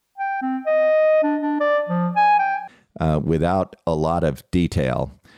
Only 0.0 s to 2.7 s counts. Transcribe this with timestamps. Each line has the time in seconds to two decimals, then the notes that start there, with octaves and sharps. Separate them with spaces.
0.18 G5
0.42 C4
0.66 D#5
1.23 D4
1.42 D4
1.60 D5
1.89 F3
2.16 G#5
2.39 G5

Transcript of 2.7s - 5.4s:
uh, without a lot of detail.